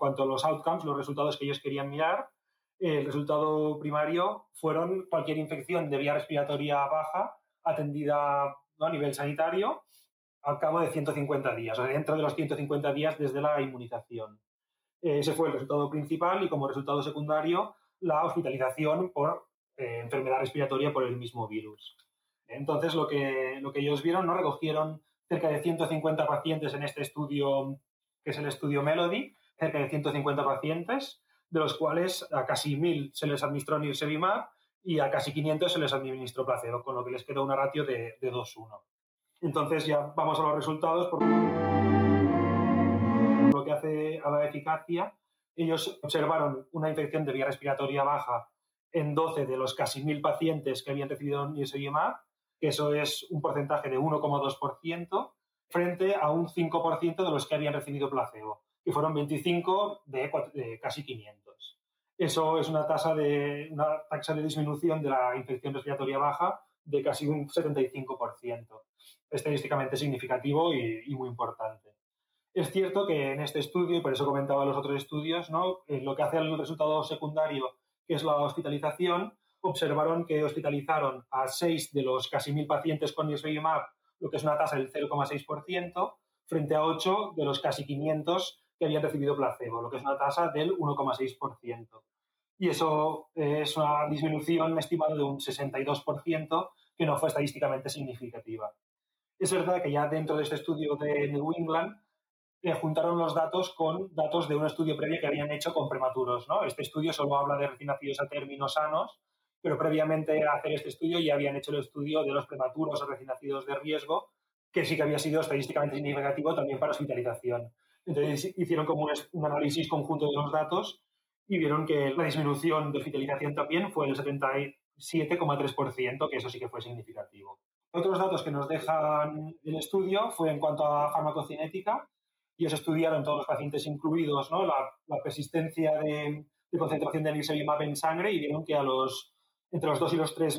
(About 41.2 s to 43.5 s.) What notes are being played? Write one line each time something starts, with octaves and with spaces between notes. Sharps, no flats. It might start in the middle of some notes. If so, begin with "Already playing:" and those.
Already playing: E3 A3 D4 F4 A4
G2 E3 A3 D4 G4
G2 E3 A#3 C#4 F4
A#2 A3 C#4